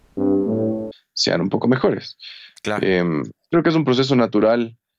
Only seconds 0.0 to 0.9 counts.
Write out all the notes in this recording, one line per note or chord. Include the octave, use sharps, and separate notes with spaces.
G2 C4
A2 A3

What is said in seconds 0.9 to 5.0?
sean un poco mejores. Claro. Em, creo que es un proceso natural.